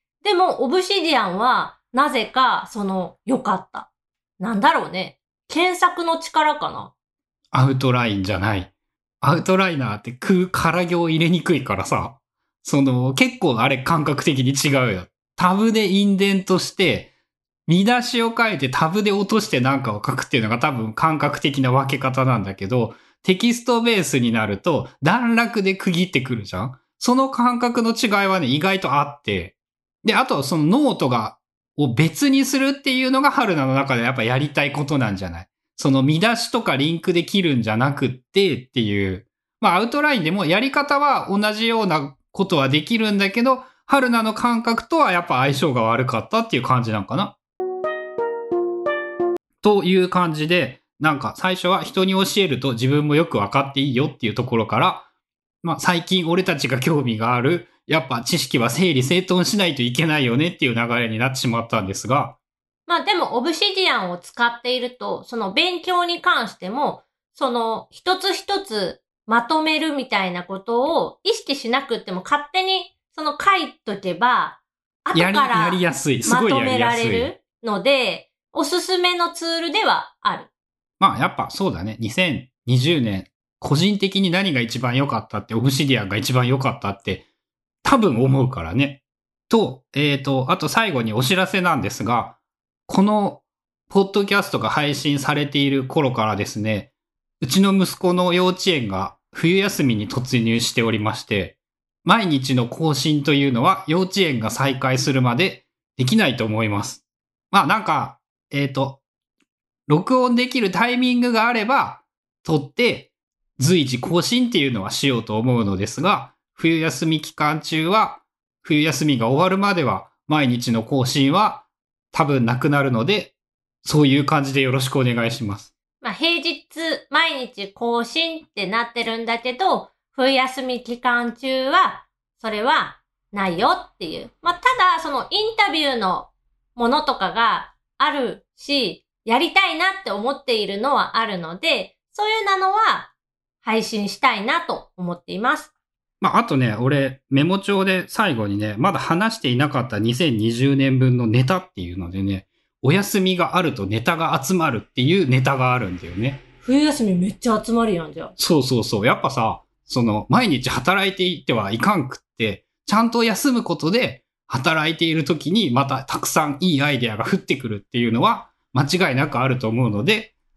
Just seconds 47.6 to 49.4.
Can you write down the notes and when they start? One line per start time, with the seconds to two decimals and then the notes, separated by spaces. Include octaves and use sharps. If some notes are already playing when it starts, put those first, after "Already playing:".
Already playing: F#4
47.84 D#5
48.18 A#4
48.52 F4
48.86 D5
49.20 F4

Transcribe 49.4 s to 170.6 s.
という感じで、なんか最初は人に教えると自分もよくわかっていいよっていうところから、まあ最近俺たちが興味がある、やっぱ知識は整理整頓しないといけないよねっていう流れになってしまったんですが、まあでも、オブシディアンを使っていると、その勉強に関しても、その一つ一つまとめるみたいなことを意識しなくっても勝手にその書いとけば、後からやりやすい。すごいまとめやりやすい。られるので、おすすめのツールではある。まあやっぱそうだね。2020年、個人的に何が一番良かったって、オブシディアンが一番良かったって、多分思うからね。と、えっ、と、あと最後にお知らせなんですが、この、ポッドキャストが配信されている頃からですね、うちの息子の幼稚園が冬休みに突入しておりまして、毎日の更新というのは幼稚園が再開するまでできないと思います。まあなんか、えっ、と、録音できるタイミングがあれば、撮って随時更新っていうのはしようと思うのですが、冬休み期間中は、冬休みが終わるまでは、毎日の更新は多分なくなるので、そういう感じでよろしくお願いします。まあ平日毎日更新ってなってるんだけど、冬休み期間中は、それはないよっていう。まあただ、そのインタビューのものとかがあるし、やりたいなって思っているのはあるので、そういうなのは配信したいなと思っています。まあ、あとね、俺、メモ帳で最後にね、まだ話していなかった2020年分のネタっていうのでね、お休みがあるとネタが集まるっていうネタがあるんだよね。冬休みめっちゃ集まるやんじゃん。そうそうそう。やっぱさ、その、毎日働いていってはいかんくって、ちゃんと休むことで、働いている時にまたたくさんいいアイデアが降ってくるっていうのは、間違いなくあると思うので、